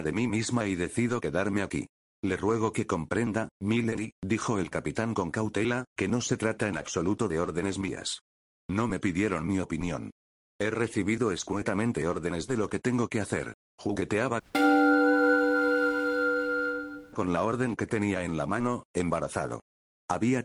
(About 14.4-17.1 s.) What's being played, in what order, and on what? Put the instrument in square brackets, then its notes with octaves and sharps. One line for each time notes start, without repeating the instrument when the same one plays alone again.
[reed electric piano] D4 G5 [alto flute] B4 [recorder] F6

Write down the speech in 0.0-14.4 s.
de mí misma y decido quedarme aquí. Le ruego que comprenda, Milady, dijo el capitán con cautela, que no se trata en absoluto de órdenes mías. No me pidieron mi opinión. He recibido escuetamente órdenes de lo que tengo que hacer. Jugueteaba